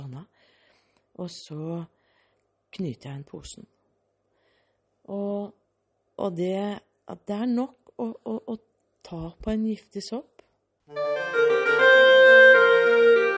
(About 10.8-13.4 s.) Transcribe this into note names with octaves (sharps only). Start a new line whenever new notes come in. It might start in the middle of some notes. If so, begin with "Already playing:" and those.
D3
D5
D3
F3 C5
D3 A#4
C4 G4
D3 A#4
C4 C5
A#2
F3
A#3
F3
F3 A#4
F3
A#3
A#2
F3 G4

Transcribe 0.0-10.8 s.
hånda. Og så knyter jeg inn posen. Og, og det, det, er nok å, å, å ta på en giftig sopp